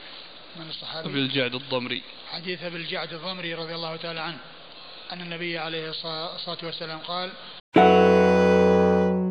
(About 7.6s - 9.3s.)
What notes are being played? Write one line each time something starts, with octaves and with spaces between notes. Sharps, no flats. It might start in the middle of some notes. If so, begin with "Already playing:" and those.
F2 F#3 E4 A4 B4 F#5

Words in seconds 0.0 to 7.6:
من الصحابي. أبي الجعد الضمري. حديث أبي الجعد الضمري رضي الله تعالى عنه. أن النبي عليه الصلاة والسلام قال